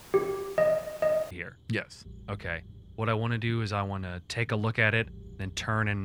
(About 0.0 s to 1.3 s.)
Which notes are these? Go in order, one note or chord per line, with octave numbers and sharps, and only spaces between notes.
G4
D#5
D#5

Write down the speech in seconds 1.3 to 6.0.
here. yes, Okay. What I want to do is I want to take a look at it, then turn and